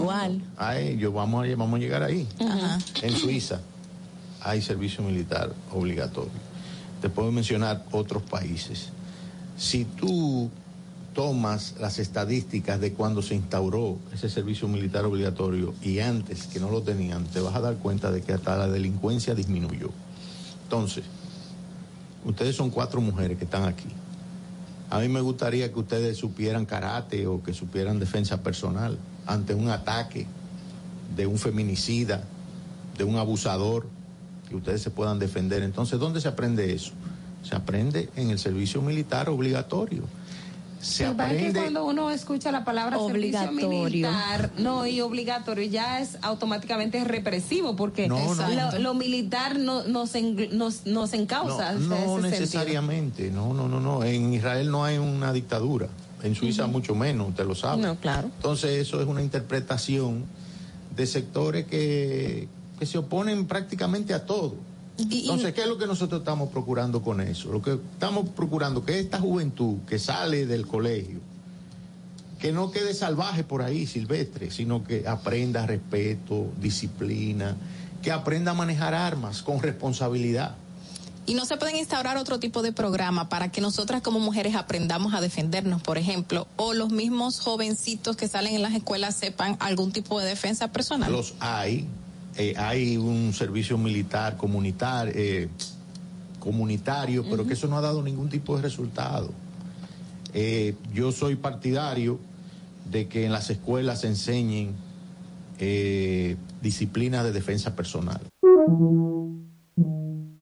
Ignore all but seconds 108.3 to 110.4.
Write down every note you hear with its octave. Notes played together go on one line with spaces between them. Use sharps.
F#4
D#4
E3
E3
E3
E3
D#3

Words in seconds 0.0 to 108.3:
igual. A ellos vamos a, vamos a llegar ahí. En Suiza hay servicio militar obligatorio. Te puedo mencionar otros países. Si tú tomas las estadísticas de cuando se instauró ese servicio militar obligatorio y antes que no lo tenían, te vas a dar cuenta de que hasta la delincuencia disminuyó. Entonces, ustedes son cuatro mujeres que están aquí. A mí me gustaría que ustedes supieran karate o que supieran defensa personal ante un ataque de un feminicida, de un abusador, que ustedes se puedan defender. Entonces, ¿dónde se aprende eso? Se aprende en el servicio militar obligatorio. Se Lo que aprende cuando uno escucha la palabra servicio Obligatorio. militar, no, y obligatorio, ya es automáticamente represivo, porque No, no. Lo, lo militar no, nos, engl- nos, nos encausa. No, hasta no ese necesariamente, no, no, no, no. En Israel no hay una dictadura, en Suiza mucho menos, usted lo sabe. No, claro. Entonces eso es una interpretación de sectores que, que se oponen prácticamente a todo. Entonces, ¿qué es lo que nosotros estamos procurando con eso? Lo que estamos procurando que esta juventud que sale del colegio, que no quede salvaje por ahí, silvestre, sino que aprenda respeto, disciplina, que aprenda a manejar armas con responsabilidad. Y no se pueden instaurar otro tipo de programa para que nosotras como mujeres aprendamos a defendernos, por ejemplo, o los mismos jovencitos que salen en las escuelas sepan algún tipo de defensa personal. Los hay, eh, hay un servicio militar comunitar, eh, comunitario, pero que eso no ha dado ningún tipo de resultado. Eh, yo soy partidario de que en las escuelas se enseñen eh, disciplinas de defensa personal.